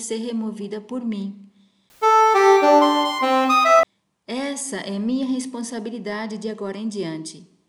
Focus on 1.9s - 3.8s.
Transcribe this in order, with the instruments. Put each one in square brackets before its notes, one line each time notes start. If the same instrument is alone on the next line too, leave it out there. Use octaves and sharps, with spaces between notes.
[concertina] A4
G4
D4
C6
C6
C4
D#6
E5